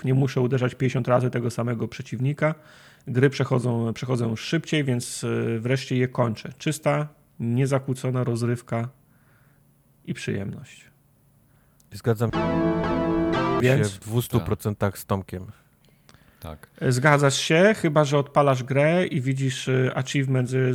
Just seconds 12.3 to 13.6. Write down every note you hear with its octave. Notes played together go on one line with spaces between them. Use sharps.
F2 E3 A3 E4
F2 E3 A3 E4
C3 F3 A#3 E4 G4